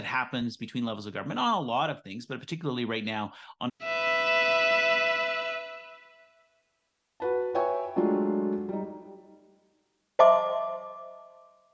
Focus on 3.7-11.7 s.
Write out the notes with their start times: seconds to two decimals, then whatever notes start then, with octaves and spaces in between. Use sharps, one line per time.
3.84 B4 E5
7.20 F#4 B4 A5
7.54 B4 C#5 E5 G5 G#5 C#6
7.96 F#3 G#3 A3 D4 F4
8.69 G3 D#4
10.19 C5 D#5 E5 A5 C6 D6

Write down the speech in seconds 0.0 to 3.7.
happens between levels of government on a lot of things, but particularly right now on